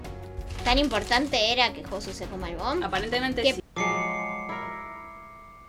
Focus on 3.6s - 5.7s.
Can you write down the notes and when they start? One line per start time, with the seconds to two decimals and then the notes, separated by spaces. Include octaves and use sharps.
3.76 F3 F#3 G#3 D6 C7 C#7
4.49 E4 A#4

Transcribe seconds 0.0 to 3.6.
Tan importante era que Josu se coma el bomb. Aparentemente ¿Qué sí.